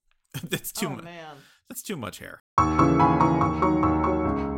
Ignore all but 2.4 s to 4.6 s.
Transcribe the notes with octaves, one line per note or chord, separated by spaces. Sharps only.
D#2 C#6 E6
C#3 E3 C#6 E6
D#2 G#5 B5
C#3 E3 A#5 C#6
D#2 C#6 E6
D#3 F#3 A#5 C#6
D#2 C#6 E6
D#3 F#3 C#6 E6
C#2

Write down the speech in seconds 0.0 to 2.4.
that's too oh much. man, That's too much hair.